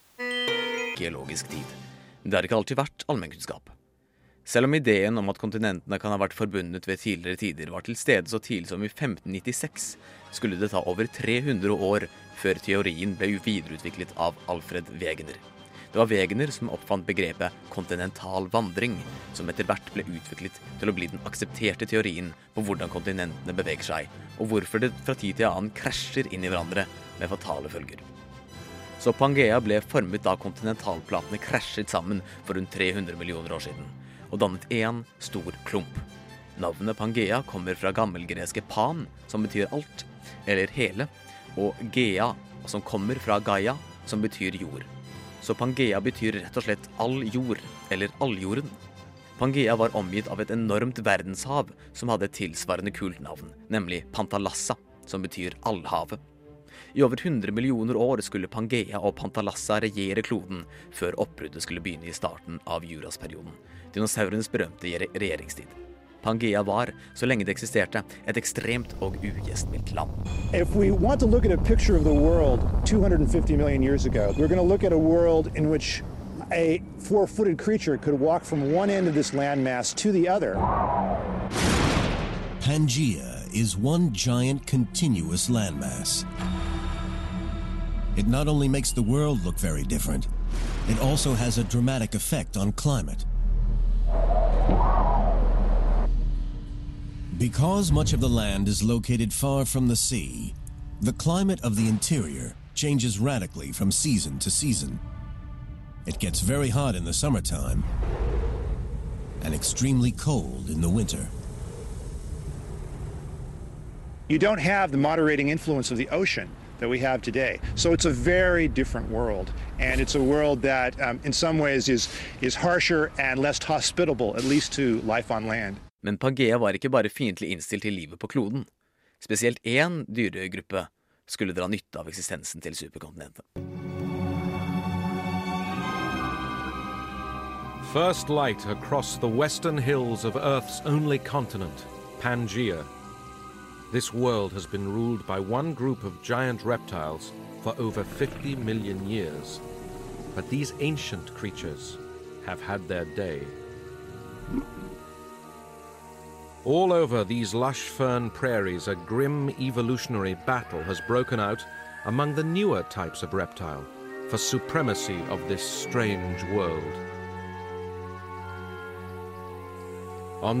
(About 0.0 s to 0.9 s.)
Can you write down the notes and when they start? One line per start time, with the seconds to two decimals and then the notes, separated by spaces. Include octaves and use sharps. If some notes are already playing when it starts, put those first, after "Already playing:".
0.19 B3
0.31 G7
0.48 A#4
0.74 C7 D#7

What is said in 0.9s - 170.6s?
geologisk tid. Det har ikke alltid vært allmennkunnskap. Selv om ideen om at kontinentene kan ha vært forbundet ved tidligere tider, var til stede så tidlig som i 1596, skulle det ta over 300 år før teorien ble videreutviklet av Alfred Wegener. Det var Wegener som oppfant begrepet kontinental vandring, som etter hvert ble utviklet til å bli den aksepterte teorien på hvordan kontinentene beveger seg, og hvorfor det fra tid til annen krasjer inn i hverandre med fatale følger. Så Pangea ble formet da kontinentalplatene krasjet sammen for rundt 300 millioner år siden og dannet én stor klump. Navnet Pangea kommer fra gammelgreske pan, som betyr alt, eller hele, og Gea, som kommer fra Gaia, som betyr jord. Så Pangea betyr rett og slett all jord, eller alljorden. Pangea var omgitt av et enormt verdenshav som hadde et tilsvarende kult navn, nemlig Pantalassa, som betyr allhavet. I over 100 millioner år skulle Pangea og Pantalassa regjere kloden, før oppbruddet skulle begynne i starten av Jurasperioden, dinosaurenes berømte regjeringstid. Pangea var, så lenge det eksisterte, et ekstremt og ugjestmildt land. If we want to look at a picture of the world 250 million years ago, we're going to look at a world in which a four-footed creature could walk from one end of this landmass to the other. Pangea is one giant continuous landmass. It not only makes the world look very different, it also has a dramatic effect on climate. Because much of the land is located far from the sea, the climate of the interior changes radically from season to season. It gets very hot in the summertime and extremely cold in the winter. You don't have the moderating influence of the ocean that we have today. So it's a very different world. And it's a world that, um, in some ways, is, is harsher and less hospitable, at least to life on land. Men Pangea var ikke bare fiendtlig innstilt til livet på kloden. Spesielt én dyregruppe skulle dra nytte av eksistensen til superkontinentet. First light across the western hills of Earth's only continent, Pangea. This world has been ruled by one group of giant reptiles for over 50 million years. But these ancient creatures have had their day. All over these lush fern prairies, a grim evolutionary battle has broken out among the newer types of reptile for supremacy of this strange world. On